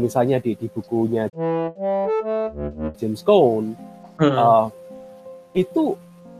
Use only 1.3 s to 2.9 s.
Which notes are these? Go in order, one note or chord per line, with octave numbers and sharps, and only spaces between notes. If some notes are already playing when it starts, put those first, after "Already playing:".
E3
G3
A4
A3
D2
D#2